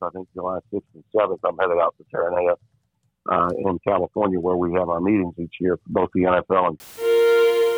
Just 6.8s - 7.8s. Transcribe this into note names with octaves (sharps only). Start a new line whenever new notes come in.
F4 A#4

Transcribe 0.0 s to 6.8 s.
I think July 6th and 7th, I'm headed out to Terranea uh, in California where we have our meetings each year for both the NFL and